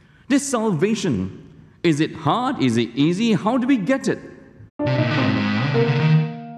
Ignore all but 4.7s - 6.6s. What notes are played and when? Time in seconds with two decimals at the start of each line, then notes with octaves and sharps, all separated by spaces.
4.79 D4
4.86 C3
4.98 A#2 D#4
5.11 D3
5.17 C4
5.23 G#2
5.36 G#2
5.64 D3
5.74 C3 A#3
5.87 D3
6.00 D#3